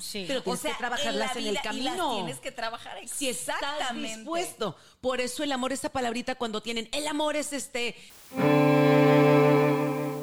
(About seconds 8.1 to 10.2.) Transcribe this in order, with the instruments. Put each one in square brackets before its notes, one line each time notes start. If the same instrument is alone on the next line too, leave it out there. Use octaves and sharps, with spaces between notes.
[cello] D3 C4